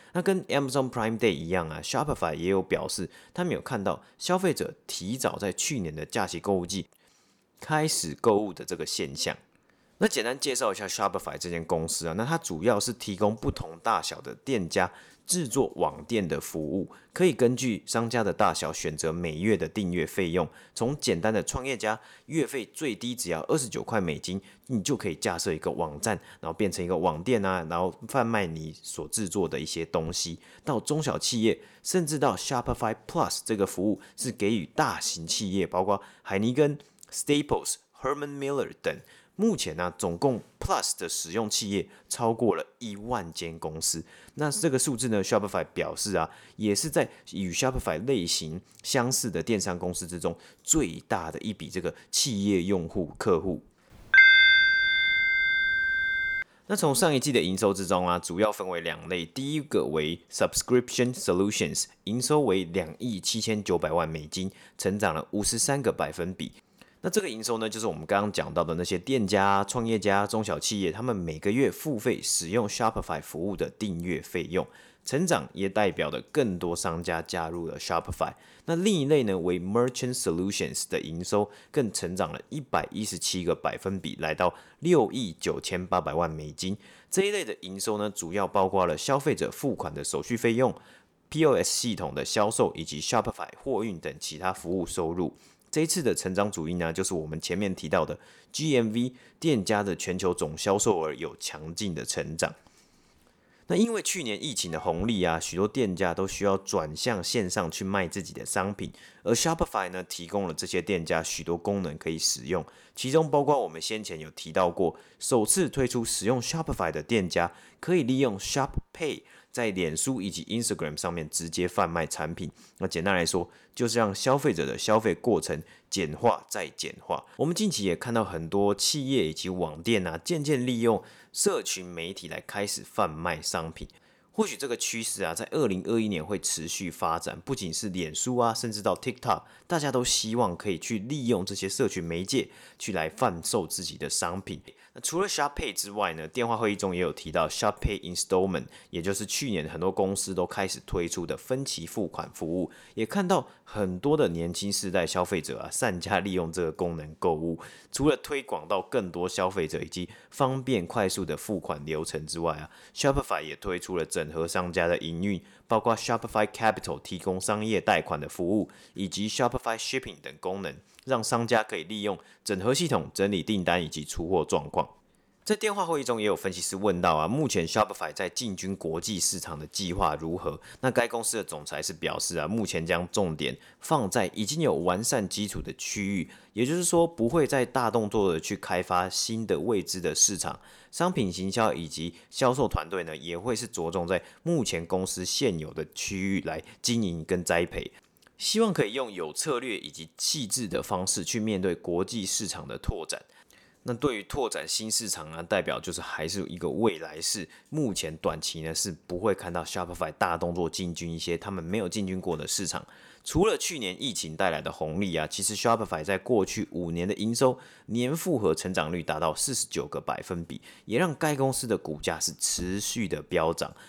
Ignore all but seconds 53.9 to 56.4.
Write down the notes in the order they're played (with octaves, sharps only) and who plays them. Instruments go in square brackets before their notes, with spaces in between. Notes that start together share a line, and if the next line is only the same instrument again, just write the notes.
[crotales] G6 C7